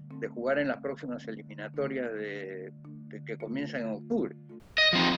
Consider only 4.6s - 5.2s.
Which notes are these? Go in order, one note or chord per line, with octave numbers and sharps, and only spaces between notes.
D#5
F3 C4 D#4